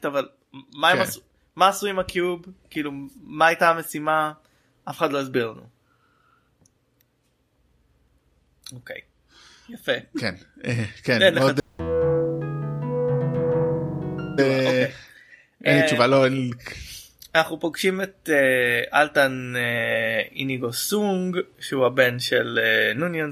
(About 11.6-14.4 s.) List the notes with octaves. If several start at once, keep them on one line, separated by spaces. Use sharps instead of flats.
E2
D3
G#4
A3
B3
C#3
E3
F#1
D#3
F#4
F6